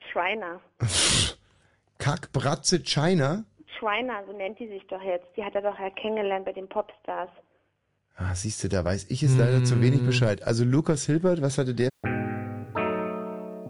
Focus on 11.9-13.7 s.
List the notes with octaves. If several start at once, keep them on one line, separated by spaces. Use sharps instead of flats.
G#2 B2 G5
F#3 A3 D#4 A4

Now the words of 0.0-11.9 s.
Schreiner. Kackbratze China? Schreiner, so nennt die sich doch jetzt. Die hat er doch ja kennengelernt bei den Popstars. Ah, siehst du, da weiß ich jetzt leider zu wenig Bescheid. Also Lukas Hilbert, was hatte der